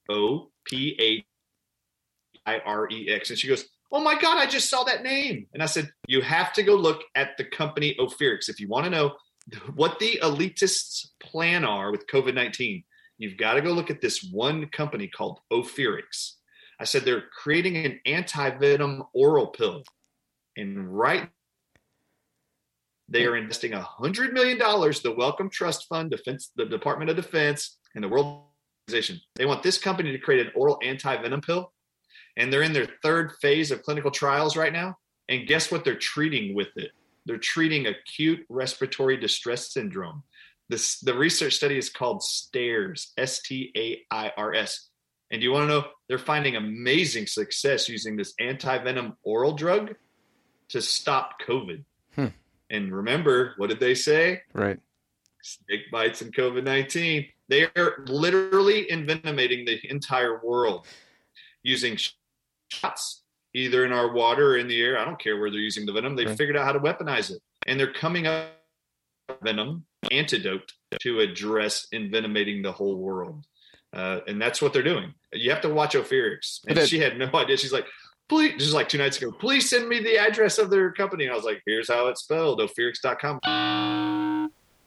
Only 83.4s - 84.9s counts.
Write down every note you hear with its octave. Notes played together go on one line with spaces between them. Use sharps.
D#4 F#5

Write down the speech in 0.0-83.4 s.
O P A I R E X. And she goes, Oh my God, I just saw that name. And I said, You have to go look at the company Ophirex. If you want to know what the elitists' plan are with COVID 19, you've got to go look at this one company called Ophirex. I said, They're creating an anti venom oral pill. And right they are investing $100 million, the Wellcome Trust Fund, Defense, the Department of Defense, and the World Organization. They want this company to create an oral anti venom pill. And they're in their third phase of clinical trials right now. And guess what they're treating with it? They're treating acute respiratory distress syndrome. This, the research study is called STAIRS, S T A I R S. And you want to know? They're finding amazing success using this anti venom oral drug to stop COVID. Hmm. And remember, what did they say? Right. Snake bites and COVID 19. They are literally envenomating the entire world using shots, either in our water or in the air. I don't care where they're using the venom. They've Right. figured out how to weaponize it. And they're coming up venom antidote to address envenomating the whole world. Uh, and that's what they're doing. You have to watch Ophirex. And she had no idea. She's like, please, just like two nights ago, please send me the address of their company. And I was like, here's how it's spelled Ophirex.com.